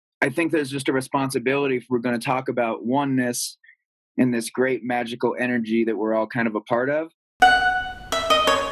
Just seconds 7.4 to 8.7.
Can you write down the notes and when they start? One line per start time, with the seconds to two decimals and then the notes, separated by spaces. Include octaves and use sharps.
7.42 F#5
8.12 E5
8.30 D#5
8.47 C#5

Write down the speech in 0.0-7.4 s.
I think there's just a responsibility if we're going to talk about oneness and this great magical energy that we're all kind of a part of.